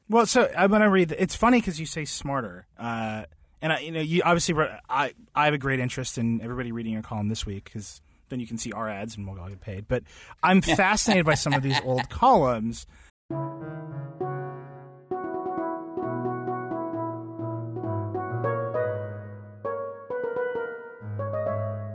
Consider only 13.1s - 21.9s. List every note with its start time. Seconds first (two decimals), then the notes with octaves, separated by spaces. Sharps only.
13.31 C#3 E4
13.61 D#3
13.91 C#3
14.21 C#3 F#4
15.11 F#4
15.24 E4
15.34 F#4
15.46 F#4
15.58 E4
15.97 F#4
16.03 B2 E4
16.25 F#4
16.47 F#4
16.71 E4
16.93 A#2 E4
17.39 A#2 E4
17.76 F#4
17.83 G#2 E4
18.15 F#4
18.30 A#2
18.44 A#4 C#5
18.74 G#2 B4 D#5
19.65 A#4 C#5
20.10 B4
20.24 A#4
20.36 B4
20.55 A#4
21.01 G#2
21.19 C#5
21.33 D#5
21.46 G#2 C#5 E5